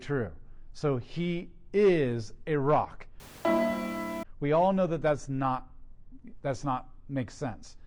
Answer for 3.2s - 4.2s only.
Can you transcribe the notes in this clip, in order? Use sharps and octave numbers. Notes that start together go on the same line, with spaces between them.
G3 A#3 D4 E4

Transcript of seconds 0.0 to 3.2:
true. So he is a rock.